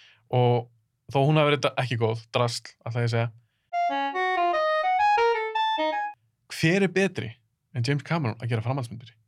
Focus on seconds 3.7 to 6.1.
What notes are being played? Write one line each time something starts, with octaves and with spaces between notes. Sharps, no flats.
F5
C#4
F#4
F4
D#5
F#5
G#5
A#4
A4
A5
D#4
G#5